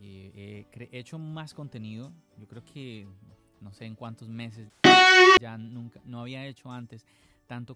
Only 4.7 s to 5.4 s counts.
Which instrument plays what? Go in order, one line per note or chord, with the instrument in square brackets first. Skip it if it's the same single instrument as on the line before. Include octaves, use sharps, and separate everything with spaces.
[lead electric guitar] F#4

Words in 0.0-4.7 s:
eh, he hecho más contenido. Yo creo que no sé en cuántos meses